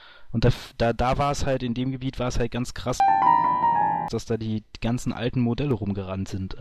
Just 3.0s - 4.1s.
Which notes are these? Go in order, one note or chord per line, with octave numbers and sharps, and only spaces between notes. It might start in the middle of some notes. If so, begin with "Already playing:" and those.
Already playing: G5
A5
B5
A#5
B5
A#5
G#5
A5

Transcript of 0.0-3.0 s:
Und da, da, da war es halt, in dem Gebiet war es halt ganz krass,